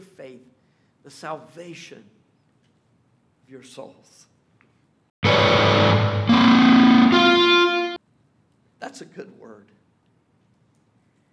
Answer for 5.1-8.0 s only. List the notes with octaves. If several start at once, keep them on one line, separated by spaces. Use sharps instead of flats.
G#2 A4 B4 C#5 D5
A#3 C4
F4 F5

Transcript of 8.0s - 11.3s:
That's a good word.